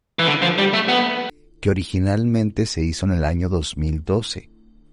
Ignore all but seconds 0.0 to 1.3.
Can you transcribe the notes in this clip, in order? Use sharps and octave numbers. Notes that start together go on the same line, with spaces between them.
E3
D3
F3
G3
A3
B3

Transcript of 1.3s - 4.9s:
que originalmente se hizo en el año 2012.